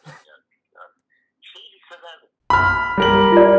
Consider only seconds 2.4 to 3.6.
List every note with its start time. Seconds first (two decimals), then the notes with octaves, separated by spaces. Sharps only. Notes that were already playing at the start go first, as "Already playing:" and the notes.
2.50 B5 F6
2.98 G3 A#4 F#7
3.32 F4 D5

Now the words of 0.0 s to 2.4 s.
Yani, yani şeyi hissederdim.